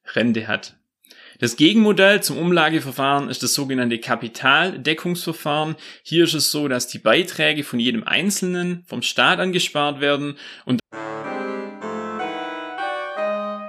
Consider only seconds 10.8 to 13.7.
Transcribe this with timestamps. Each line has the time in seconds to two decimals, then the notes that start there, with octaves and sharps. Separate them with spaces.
10.93 A2 D3
11.24 G3 G#3 C4 D4 G4
11.82 G#2 F3 A3
12.19 D#3 E4 B4 F#5
12.78 F#4 D5 G5
13.17 G#3 D#5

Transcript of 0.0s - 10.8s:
Rente hat. Das Gegenmodell zum Umlageverfahren ist das sogenannte Kapitaldeckungsverfahren. Hier ist es so, dass die Beiträge von jedem Einzelnen vom Staat angespart werden und